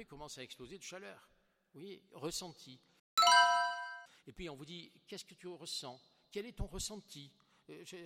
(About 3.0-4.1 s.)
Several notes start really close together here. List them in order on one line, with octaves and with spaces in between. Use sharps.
E6 F5 B5 G6